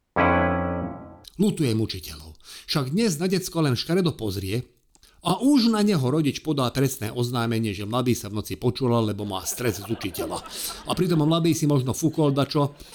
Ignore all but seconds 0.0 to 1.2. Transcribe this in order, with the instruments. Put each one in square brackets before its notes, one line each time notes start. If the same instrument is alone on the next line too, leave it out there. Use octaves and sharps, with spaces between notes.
[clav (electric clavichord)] F2 D3 C#4 E4 B4 F#5